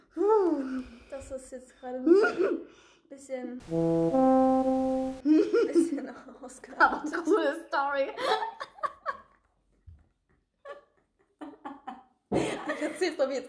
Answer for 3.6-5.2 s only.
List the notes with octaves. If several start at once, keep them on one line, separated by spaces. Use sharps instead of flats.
E3
C4
C4